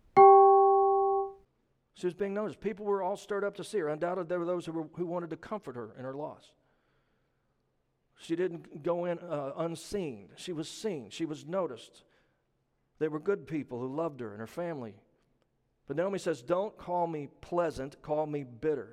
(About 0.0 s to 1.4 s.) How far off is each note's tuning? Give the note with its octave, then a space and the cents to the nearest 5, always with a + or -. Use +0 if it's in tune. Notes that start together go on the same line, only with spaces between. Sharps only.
G4 +0 G5 +0 C#6 +0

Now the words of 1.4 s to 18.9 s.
She was being noticed. People were all stirred up to see her. Undoubtedly, there were those who, were, who wanted to comfort her in her loss. She didn't go in uh, unseen. She was seen. She was noticed. They were good people who loved her and her family. But Naomi says, Don't call me pleasant, call me bitter.